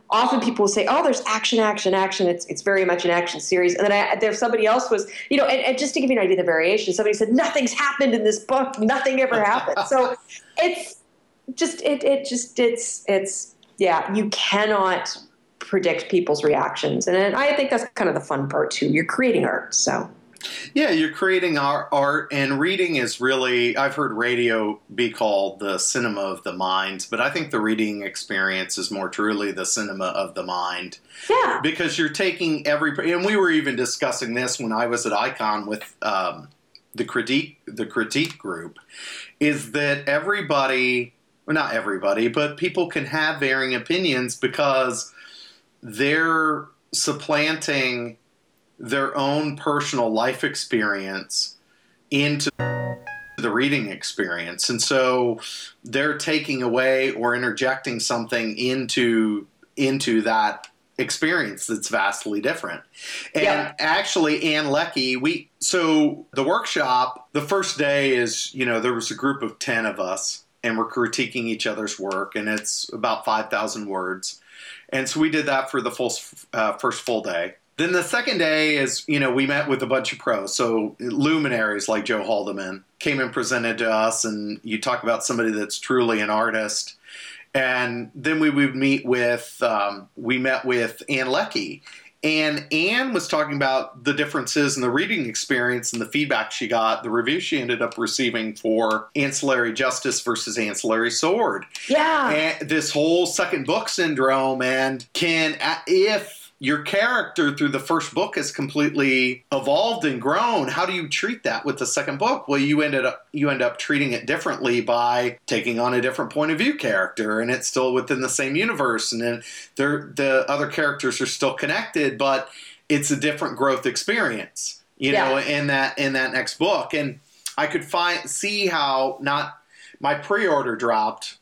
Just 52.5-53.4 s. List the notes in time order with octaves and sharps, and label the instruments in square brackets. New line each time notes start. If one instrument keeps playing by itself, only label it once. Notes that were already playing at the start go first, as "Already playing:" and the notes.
[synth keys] B2 F#3 B3 D4 A#5
G#5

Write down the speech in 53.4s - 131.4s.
the reading experience. And so they're taking away or interjecting something into into that experience that's vastly different. And yeah. actually Ann Leckie, we so the workshop, the first day is, you know, there was a group of 10 of us and we're critiquing each other's work and it's about 5,000 words. And so we did that for the full uh, first full day. Then the second day is, you know, we met with a bunch of pros. So luminaries like Joe Haldeman came and presented to us, and you talk about somebody that's truly an artist. And then we would meet with, um, we met with Ann Leckie. And Ann was talking about the differences in the reading experience and the feedback she got, the review she ended up receiving for Ancillary Justice versus Ancillary Sword. Yeah. And this whole second book syndrome. And can, if your character through the first book is completely evolved and grown. How do you treat that with the second book? Well, you ended up you end up treating it differently by taking on a different point of view character, and it's still within the same universe, and then the other characters are still connected, but it's a different growth experience. You yeah. know, in that in that next book, and I could find see how not my pre-order dropped